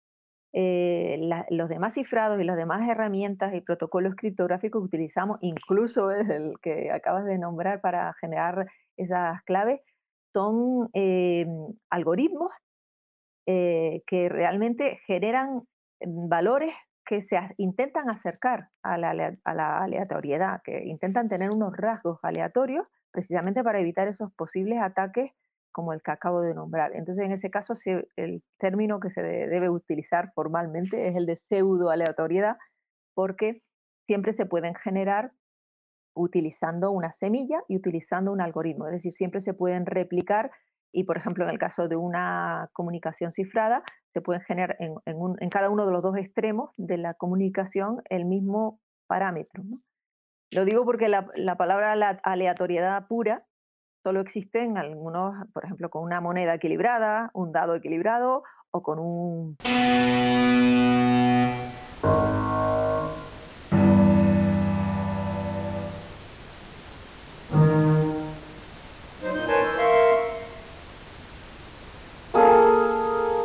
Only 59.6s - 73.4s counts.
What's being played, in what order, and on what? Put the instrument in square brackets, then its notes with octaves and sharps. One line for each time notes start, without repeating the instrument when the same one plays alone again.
[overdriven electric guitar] B2 B3
[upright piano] G#1
[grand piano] E2 G2
[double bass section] D#3
[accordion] F#3 D#4 C5
A#2 D#4 G6
A#4 B4 C#5 G#5 A5 C6
E3 E6 G6
A#4 E5 F5 C6 C#6
[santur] A#3 G#4 A4 F5